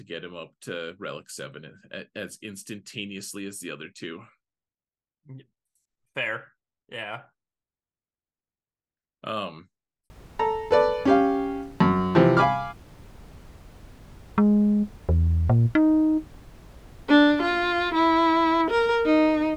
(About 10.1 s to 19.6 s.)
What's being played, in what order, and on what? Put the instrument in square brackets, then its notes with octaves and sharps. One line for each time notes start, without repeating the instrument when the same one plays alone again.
[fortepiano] A4 A#5
A4 B4 D5
C#4 G4 F5
F#2
C3 E3 F3
F5 G#5 B5 D6 F6
[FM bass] G#3
E2
A#2
D#4
[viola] D4
F4
E4
A#4
D#4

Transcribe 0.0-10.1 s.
get him up to Relic Seven as instantaneously as the other two. Fair, yeah. Um,